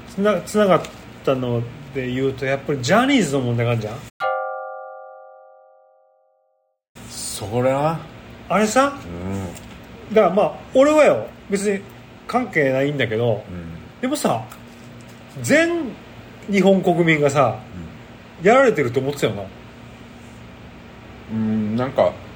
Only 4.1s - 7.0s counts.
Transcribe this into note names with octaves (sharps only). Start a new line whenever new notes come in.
C5 D#5 F#5 G5 D6 F6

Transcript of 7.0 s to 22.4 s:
それなあれさ？うん。だからまあ俺はよ別に関係ないんだけど、うん。でもさ全日本国民がさ、やられてると思ってたよな。うんなんか